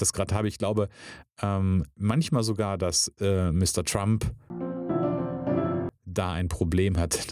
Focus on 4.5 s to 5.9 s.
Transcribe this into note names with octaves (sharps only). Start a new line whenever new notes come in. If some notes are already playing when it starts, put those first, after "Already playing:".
Already playing: A#1 A#2 F3
C4
E1 E2 D3 F3 E4
D4
C4
G1 F2 C3 D4
E4
F4